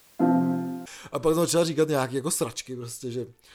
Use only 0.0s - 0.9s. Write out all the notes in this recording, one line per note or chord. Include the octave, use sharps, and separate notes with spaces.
C3 F3 C4 F4